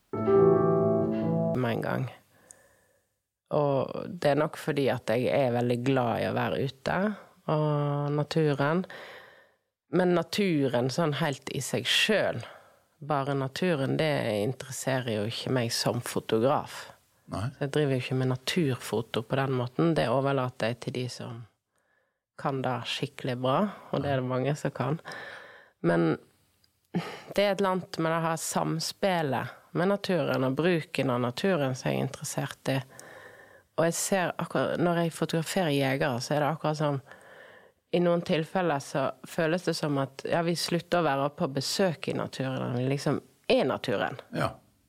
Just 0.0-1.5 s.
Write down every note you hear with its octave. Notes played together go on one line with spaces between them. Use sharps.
A2 A4
G4
E3 F#4
E3 G4
A2
A2
E3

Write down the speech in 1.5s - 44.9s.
med en gang. Og det er nok fordi at jeg er veldig glad i å være ute, og naturen. Men naturen sånn helt i seg sjøl, bare naturen, det interesserer jo ikke meg som fotograf. Nei? Så jeg driver jo ikke med naturfoto på den måten. Det overlater jeg til de som kan det skikkelig bra, og det er det mange som kan. Men det er et eller annet med det her samspillet med naturen og bruken av naturen som jeg er interessert i. Og jeg ser akkurat Når jeg fotograferer jegere, så er det akkurat som I noen tilfeller så føles det som at ja, vi slutter å være på besøk i naturen. Vi liksom er naturen. Ja.